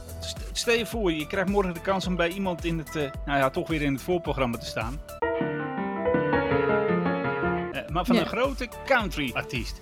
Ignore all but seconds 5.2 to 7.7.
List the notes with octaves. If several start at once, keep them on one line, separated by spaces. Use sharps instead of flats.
E4 A#4
D3
C4
G3
E4
B4
D3
C#4 A#4
C#3 A4
G#3 A4
F3
C#4
C#3
F3 F4